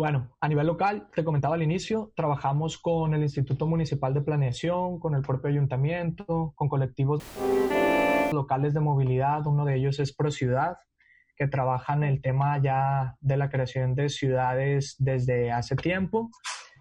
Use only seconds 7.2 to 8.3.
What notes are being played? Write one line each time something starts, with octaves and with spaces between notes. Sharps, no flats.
B2 G#3 C4 G4
E3 F3 A3 C#4 D4 E4